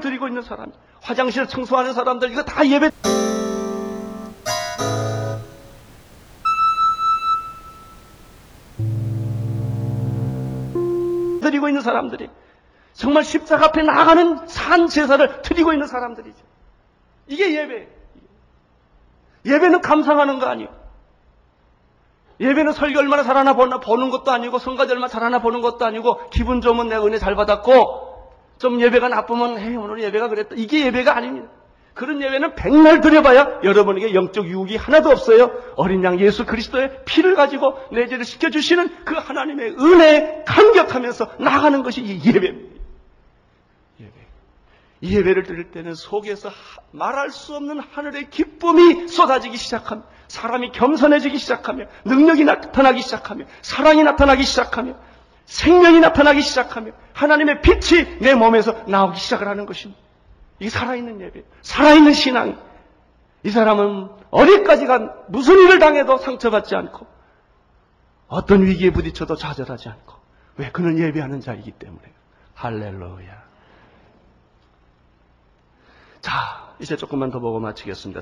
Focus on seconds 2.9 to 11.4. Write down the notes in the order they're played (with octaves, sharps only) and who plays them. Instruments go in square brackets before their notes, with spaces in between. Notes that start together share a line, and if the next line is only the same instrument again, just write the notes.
[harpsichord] G3 A3 C4 G4 A4
D#5 F5 F#5 G#5 B5 C6
A2 C#3 B3
[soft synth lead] E6
[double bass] C2 [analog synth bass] A2
[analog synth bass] F4